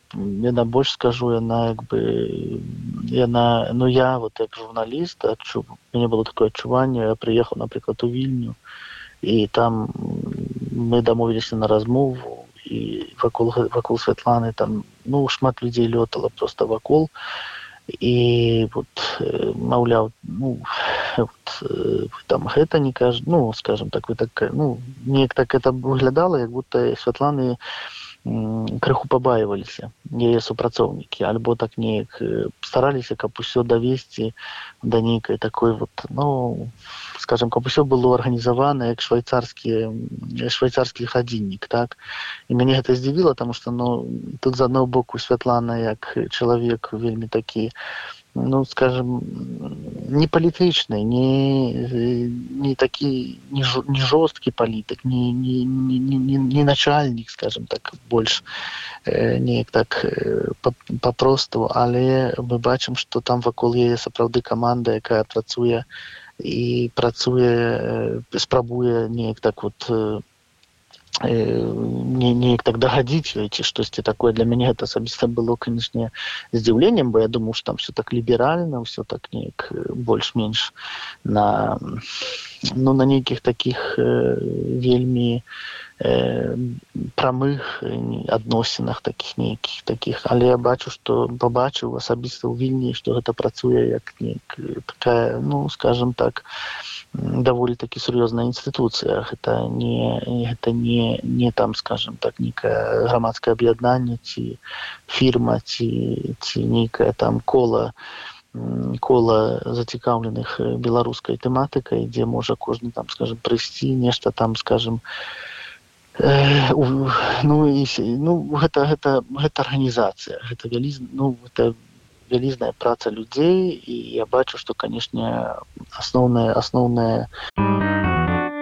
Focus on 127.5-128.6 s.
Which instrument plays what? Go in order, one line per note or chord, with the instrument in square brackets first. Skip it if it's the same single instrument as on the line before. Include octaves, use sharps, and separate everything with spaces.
[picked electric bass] G#2 [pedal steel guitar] G3
[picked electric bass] G2 [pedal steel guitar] D#4
[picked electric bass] F2 [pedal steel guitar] F#4
[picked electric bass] E2
[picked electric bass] F2 [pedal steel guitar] D4